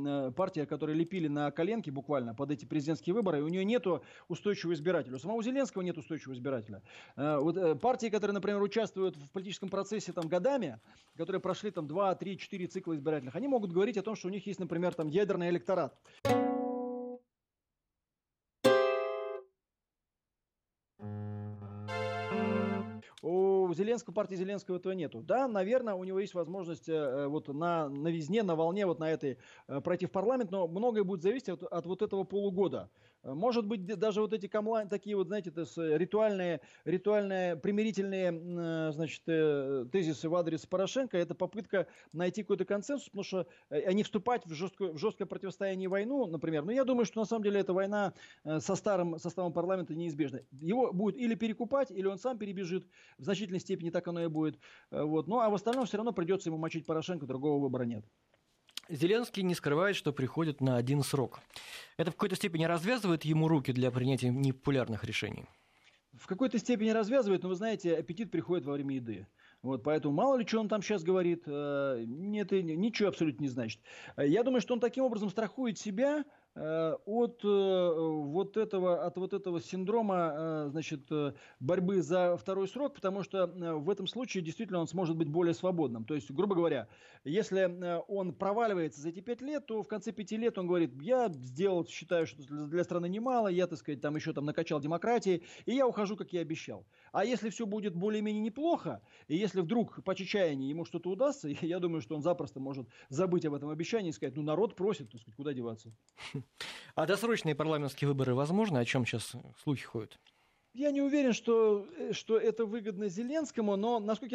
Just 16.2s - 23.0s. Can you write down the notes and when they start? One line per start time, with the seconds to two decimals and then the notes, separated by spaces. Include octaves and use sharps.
16.25 B3 C#4
18.64 G4 G#4 C5 E5
20.99 G#2
21.57 G#2
21.87 A4 C5 F5
22.31 G#2 G3 A3